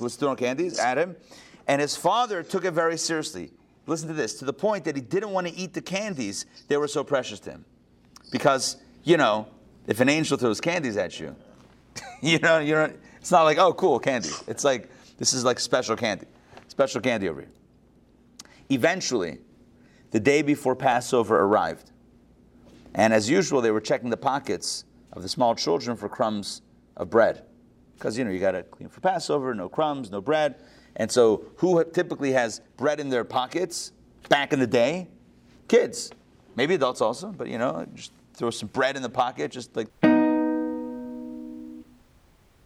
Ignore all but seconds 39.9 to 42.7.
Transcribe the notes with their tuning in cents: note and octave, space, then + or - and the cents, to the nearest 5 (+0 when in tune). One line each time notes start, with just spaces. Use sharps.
B3 -5 D#4 +0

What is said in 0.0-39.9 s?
was throwing candies at him, and his father took it very seriously. Listen to this, to the point that he didn't want to eat the candies, they were so precious to him. Because, you know, if an angel throws candies at you, you know, you know, it's not like, oh, cool, candy. It's like, this is like special candy. Special candy over here. Eventually, the day before Passover arrived. And as usual, they were checking the pockets of the small children for crumbs of bread. Because, you know, you got to clean for Passover, no crumbs, no bread. And so, who typically has bread in their pockets back in the day? Kids. Maybe adults also, but you know, just throw some bread in the pocket, just like